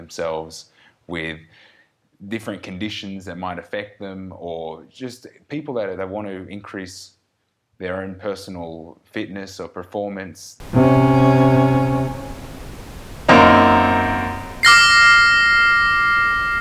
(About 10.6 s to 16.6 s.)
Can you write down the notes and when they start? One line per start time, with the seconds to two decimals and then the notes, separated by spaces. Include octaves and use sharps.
10.74 C3 C#4
13.28 F#2 A#3 C4 D#4
14.63 D6 F6 A#6 C7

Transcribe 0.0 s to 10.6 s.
themselves with different conditions that might affect them, or just people that, that want to increase their own personal fitness or performance.